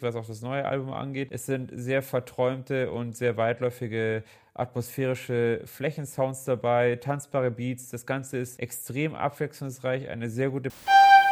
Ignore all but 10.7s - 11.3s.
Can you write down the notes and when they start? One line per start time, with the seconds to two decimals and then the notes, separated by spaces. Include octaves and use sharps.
10.87 G5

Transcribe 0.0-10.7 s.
was auch das neue Album angeht. Es sind sehr verträumte und sehr weitläufige atmosphärische Flächensounds dabei, tanzbare Beats. Das Ganze ist extrem abwechslungsreich, eine sehr gute